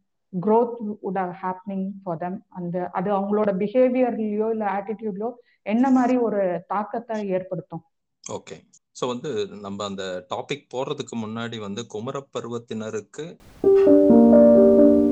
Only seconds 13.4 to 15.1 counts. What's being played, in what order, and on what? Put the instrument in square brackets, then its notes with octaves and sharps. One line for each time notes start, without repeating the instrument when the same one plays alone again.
[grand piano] G4
D4
A#3
D5
G4
D4